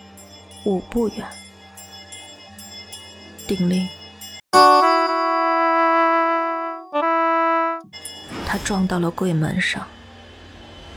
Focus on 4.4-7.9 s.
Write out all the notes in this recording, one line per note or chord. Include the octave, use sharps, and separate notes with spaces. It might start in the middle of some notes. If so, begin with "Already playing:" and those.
D4 F#4
E4
E4
D4
E4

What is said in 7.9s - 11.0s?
他撞到了柜门上，